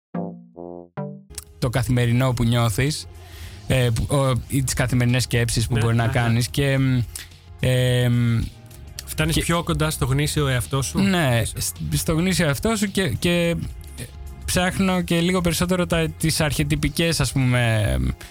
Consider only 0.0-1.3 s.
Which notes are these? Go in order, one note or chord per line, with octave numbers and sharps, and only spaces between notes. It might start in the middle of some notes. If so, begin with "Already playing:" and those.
G2 F3 A#3
F2
D3 G3